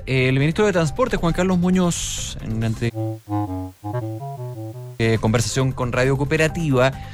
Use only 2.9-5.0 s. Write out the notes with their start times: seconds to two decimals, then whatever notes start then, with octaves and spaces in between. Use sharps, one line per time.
2.93 A2
3.29 G#2
3.47 F#2
3.84 G#2
3.93 B2
4.01 A2
4.19 C#3
4.37 B2
4.55 A2
4.73 B2